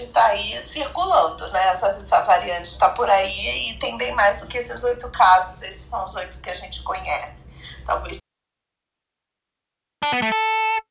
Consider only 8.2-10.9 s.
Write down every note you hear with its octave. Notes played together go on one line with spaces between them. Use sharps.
D4
B3
A3
A4